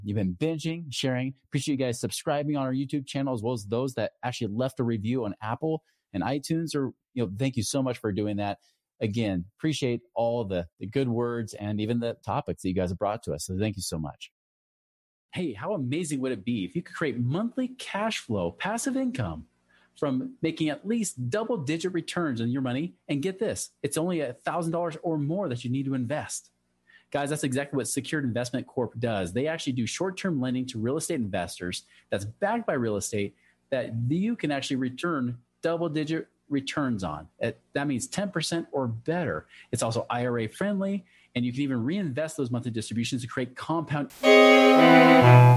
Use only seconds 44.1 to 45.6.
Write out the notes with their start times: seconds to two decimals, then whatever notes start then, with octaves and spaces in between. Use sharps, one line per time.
44.23 C4 G#4 C#5 D#5
44.77 E3 B3
45.22 B2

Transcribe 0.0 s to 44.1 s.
You've been binging, sharing. Appreciate you guys subscribing on our YouTube channel, as well as those that actually left a review on Apple and iTunes. Or, you know, thank you so much for doing that. Again, appreciate all the, the good words and even the topics that you guys have brought to us. So thank you so much. Hey, how amazing would it be if you could create monthly cash flow, passive income from making at least double digit returns on your money? And get this, it's only a thousand dollars or more that you need to invest. Guys, that's exactly what Secured Investment Corp does. They actually do short term lending to real estate investors that's backed by real estate that you can actually return double digit returns on. That means 10% or better. It's also IRA friendly, and you can even reinvest those monthly distributions to create compound